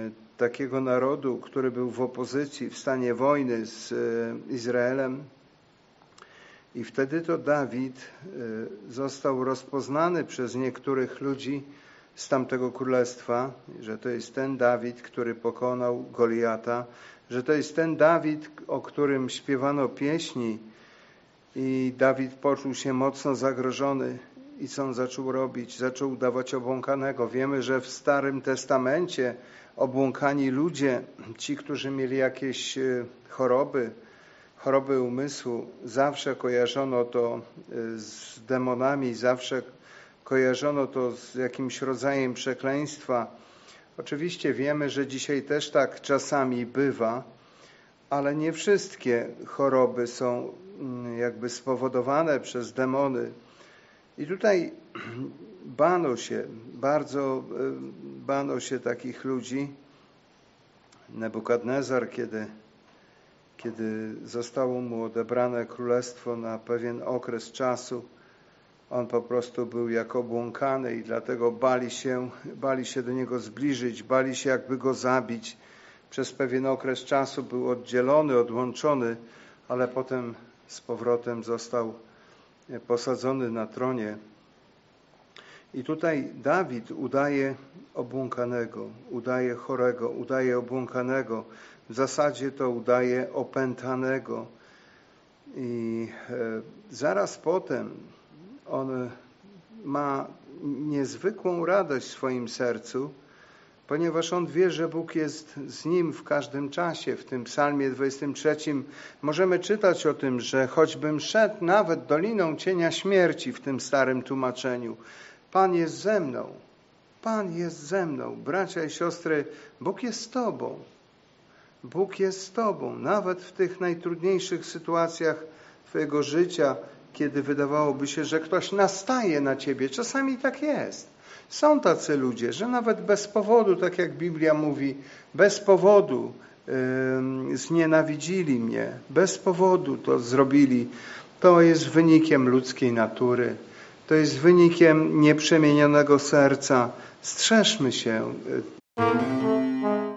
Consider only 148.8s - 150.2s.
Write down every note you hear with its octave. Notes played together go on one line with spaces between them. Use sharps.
A2 A#3
B2
C3
C3
C3 A3
G#3